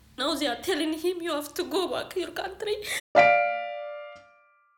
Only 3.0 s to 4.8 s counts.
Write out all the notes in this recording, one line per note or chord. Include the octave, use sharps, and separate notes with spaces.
D5 F5 B6 D7